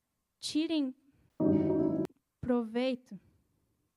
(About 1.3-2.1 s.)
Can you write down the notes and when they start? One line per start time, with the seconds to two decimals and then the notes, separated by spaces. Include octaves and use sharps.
1.40 G#1 F#2 D3 G3 D#4
1.60 E4
1.70 D#4
1.79 E4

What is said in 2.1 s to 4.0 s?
proveito